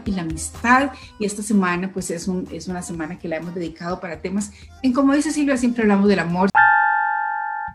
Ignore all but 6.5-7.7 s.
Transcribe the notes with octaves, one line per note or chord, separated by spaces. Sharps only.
G#5 A5 F6 G6 A6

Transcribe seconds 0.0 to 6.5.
y la Amistad y esta semana pues es, un, es una semana que la hemos dedicado para temas, en como dice Silvia, siempre hablamos del amor,